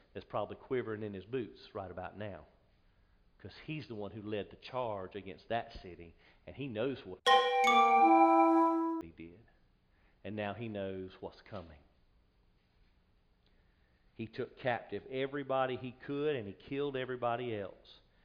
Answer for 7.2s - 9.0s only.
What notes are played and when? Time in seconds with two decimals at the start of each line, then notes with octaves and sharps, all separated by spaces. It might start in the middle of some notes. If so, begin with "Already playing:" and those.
7.27 B4 G5 C6 A#6
7.64 A#3 D6 C#7
8.01 E4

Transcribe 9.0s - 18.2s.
he did. And now he knows what's coming. He took captive everybody he could, and he killed everybody else.